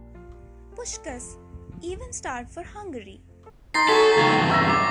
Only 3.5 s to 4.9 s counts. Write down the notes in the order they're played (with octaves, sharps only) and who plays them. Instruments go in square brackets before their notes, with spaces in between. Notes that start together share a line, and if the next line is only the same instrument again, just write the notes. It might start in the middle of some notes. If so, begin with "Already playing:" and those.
[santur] D#4 C6 [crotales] A6 A#6 C7
[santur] F#3 G#5 [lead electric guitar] A4 [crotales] C#6 B6
[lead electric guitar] C#2 D#3
E2 G2
[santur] E5 A#5
[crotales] D6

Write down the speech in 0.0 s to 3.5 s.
Puskas even starred for Hungary